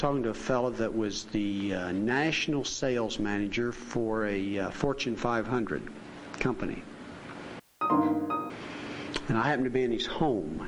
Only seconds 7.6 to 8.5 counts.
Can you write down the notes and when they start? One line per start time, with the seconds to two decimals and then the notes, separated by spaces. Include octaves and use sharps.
7.81 D#6
7.90 G2 D#3 A#3 C6
8.30 D#6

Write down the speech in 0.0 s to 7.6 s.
talking to a fellow that was the uh, national sales manager for a uh, Fortune 500 company,